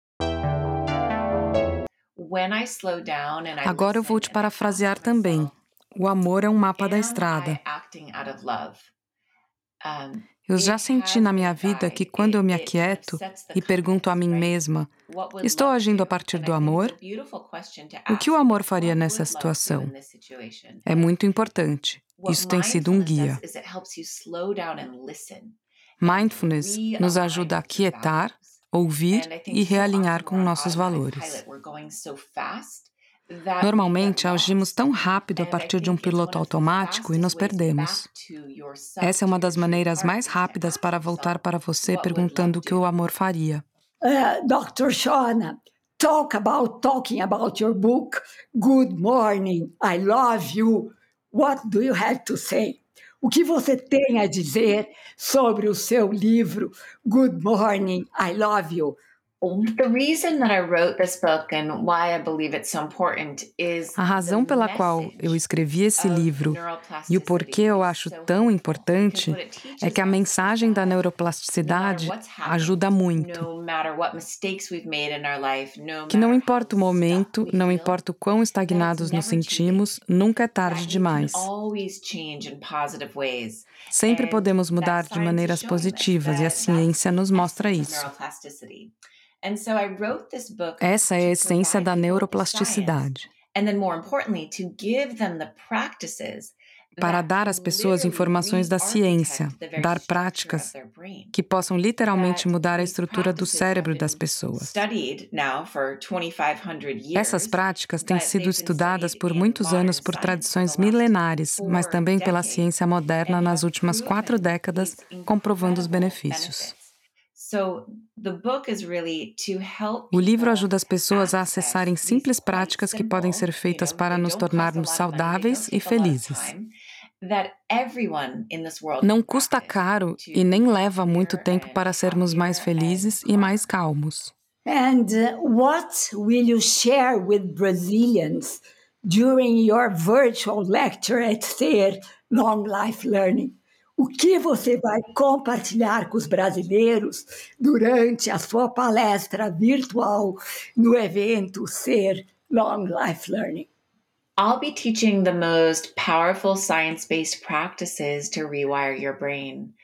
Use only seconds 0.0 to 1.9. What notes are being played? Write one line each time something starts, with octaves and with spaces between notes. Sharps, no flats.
E2 E5 G5
D3
E2
D3 D5 F5
A3
E2
F2 C#5 E5